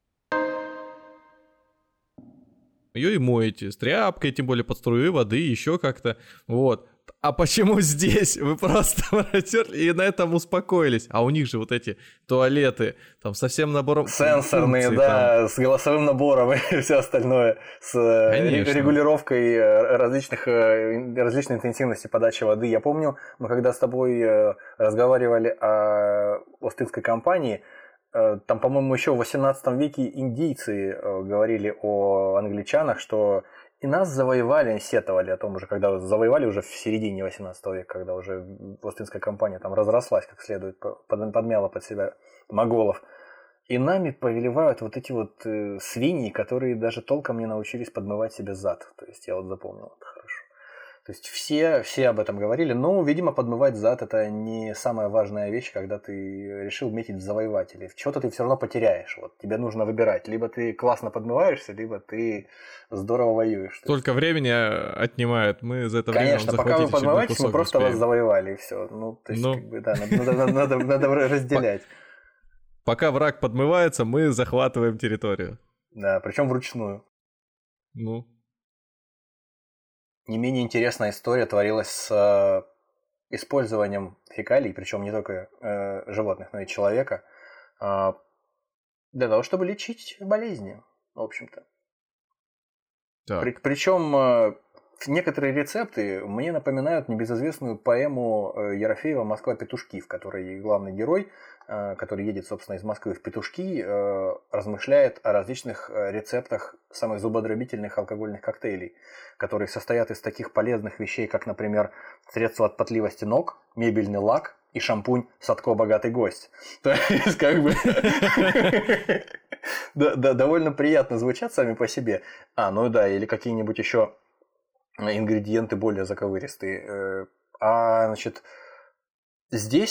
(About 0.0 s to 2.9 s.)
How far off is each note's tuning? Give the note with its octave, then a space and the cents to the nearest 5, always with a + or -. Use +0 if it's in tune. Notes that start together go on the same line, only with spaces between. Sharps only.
D#4 +0 C5 +0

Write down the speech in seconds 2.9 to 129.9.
ее и моете с тряпкой, тем более под струей воды, еще как-то. Вот а почему здесь? Вы просто протерли и на этом успокоились. А у них же вот эти туалеты, там совсем набором... Сенсорные, функций, да, там. с голосовым набором и все остальное, с э, Конечно. регулировкой э, различных, э, различной интенсивности подачи воды. Я помню, мы когда с тобой разговаривали о Остинской компании, там, по-моему, еще в 18 веке индийцы говорили о англичанах, что и нас завоевали, сетовали о том уже, когда завоевали уже в середине 18 века, когда уже Остинская компания там разрослась как следует, подмяла под себя моголов. И нами повелевают вот эти вот э, свиньи, которые даже толком не научились подмывать себе зад. То есть я вот запомнил это. То есть все, все об этом говорили, но, видимо, подмывать зад это не самая важная вещь, когда ты решил метить в завоевателей. Чего-то ты все равно потеряешь. Вот тебе нужно выбирать. Либо ты классно подмываешься, либо ты здорово воюешь. Столько времени отнимает. Мы за это время Конечно, пока вы подмываетесь, мы просто успеем. вас завоевали, и все. Ну, то есть, ну... как бы, да, надо, надо разделять. Пока враг подмывается, мы захватываем территорию. Да, причем вручную. Ну, не менее интересная история творилась с э, использованием фекалий, причем не только э, животных, но и человека, э, для того, чтобы лечить болезни, в общем-то. При, причем э, некоторые рецепты мне напоминают небезызвестную поэму э, Ерофеева «Москва петушки», в которой главный герой Э, который едет, собственно, из Москвы в Петушки, э, размышляет о различных рецептах самых зубодробительных алкогольных коктейлей, которые состоят из таких полезных вещей, как, например, средство от потливости ног, мебельный лак и шампунь «Садко богатый гость». То есть, как бы... довольно приятно звучат сами по себе. А, ну да, или какие-нибудь еще ингредиенты более заковыристые. А, значит, Здесь,